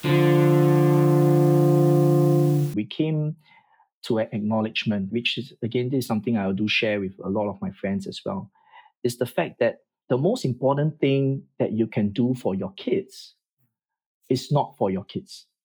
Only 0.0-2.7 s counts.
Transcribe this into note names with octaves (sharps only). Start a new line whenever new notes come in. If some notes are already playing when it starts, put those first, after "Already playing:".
D3 F3